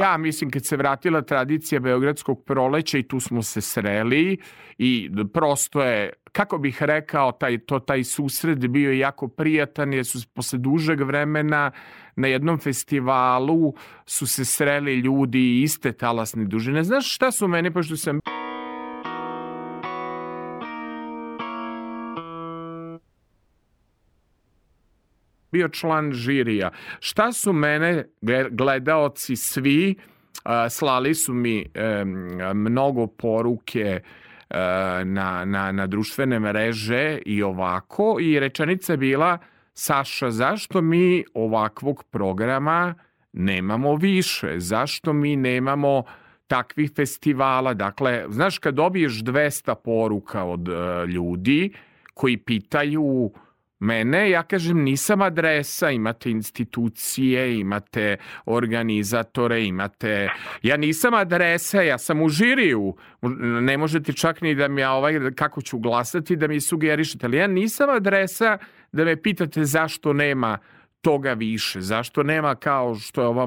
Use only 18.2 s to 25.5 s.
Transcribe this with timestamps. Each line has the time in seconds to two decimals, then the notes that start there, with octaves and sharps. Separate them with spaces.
18.27 B3 D#4 A#4 C#5
19.05 E3 B3 D#4 F#4 A#4
19.83 E3 B3 F#4 C#5
20.61 A#3 D#4 A#4
21.39 A#3 E4 A#4 C#5
22.17 E3